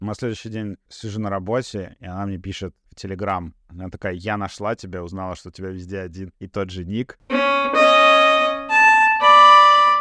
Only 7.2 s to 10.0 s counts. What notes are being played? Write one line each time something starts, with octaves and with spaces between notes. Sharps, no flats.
C#4
C#4 D#5
A5
D5 B5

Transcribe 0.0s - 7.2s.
На следующий день сижу на работе, и она мне пишет в Телеграм, она такая, я нашла тебя, узнала, что у тебя везде один и тот же ник.